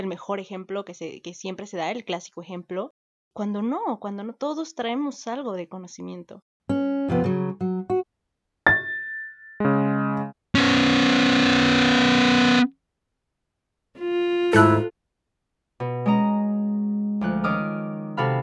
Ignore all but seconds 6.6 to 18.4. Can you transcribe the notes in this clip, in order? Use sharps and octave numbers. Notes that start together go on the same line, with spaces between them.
C#4
F2 C3 F3 B3
C#3 F#3
F#3
F#4
A6
C#3 G#3
B3 C#4
F4
D#2 G#2 A3 E4 A4 F#6
B2
G#3 C#4 D#5 A#5
D2 F3 F#6
D#3 C#4 D#4 D6 D#6 F6
C3 F#4 A4 F5 B5 F6